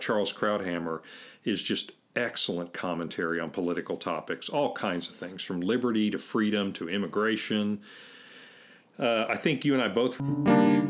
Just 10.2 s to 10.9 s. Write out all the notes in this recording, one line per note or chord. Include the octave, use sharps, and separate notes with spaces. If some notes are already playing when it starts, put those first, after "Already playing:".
Already playing: C#3
D3
D#3 G3 A#3 D4
D3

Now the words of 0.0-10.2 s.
Charles Krauthammer is just excellent commentary on political topics, all kinds of things, from liberty to freedom to immigration. Uh, I think you and I both